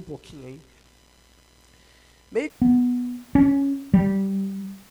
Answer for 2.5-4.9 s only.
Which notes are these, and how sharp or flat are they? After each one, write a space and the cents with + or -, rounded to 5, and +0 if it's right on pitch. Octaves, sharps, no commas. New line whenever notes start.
B3 -5
C#4 +0
G3 -10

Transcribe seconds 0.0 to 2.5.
pouquinho aí. Meio